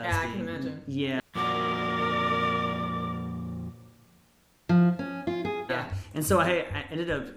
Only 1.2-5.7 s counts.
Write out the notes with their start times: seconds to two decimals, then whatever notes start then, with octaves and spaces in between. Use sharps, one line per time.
1.35 F2 A#2 F#4 A#4 D5 D6
4.69 F3
4.99 C#4
5.27 F4
5.45 G#4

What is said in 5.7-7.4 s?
Yeah. and so I, I ended up.